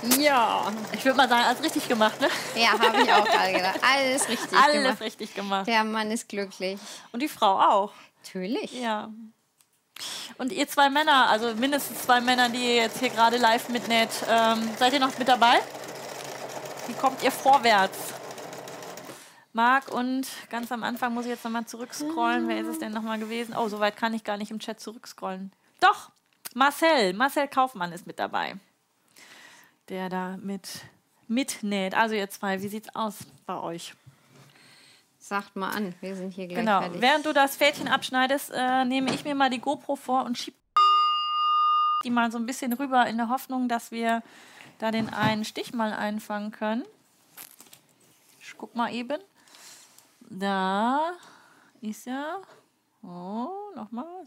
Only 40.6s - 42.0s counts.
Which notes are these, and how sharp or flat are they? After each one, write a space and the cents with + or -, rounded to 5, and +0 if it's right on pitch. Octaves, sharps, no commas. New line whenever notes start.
D#6 -35